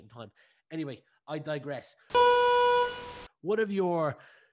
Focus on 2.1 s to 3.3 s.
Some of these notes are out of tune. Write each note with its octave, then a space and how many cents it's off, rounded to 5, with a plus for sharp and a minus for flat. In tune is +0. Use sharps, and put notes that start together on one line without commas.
B4 -20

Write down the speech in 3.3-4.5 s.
One of your